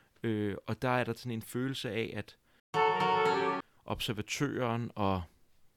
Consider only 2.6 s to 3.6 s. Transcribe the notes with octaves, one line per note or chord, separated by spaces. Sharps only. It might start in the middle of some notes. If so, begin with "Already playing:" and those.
F#3 A4
A#4
F#3
A4
C#4
G4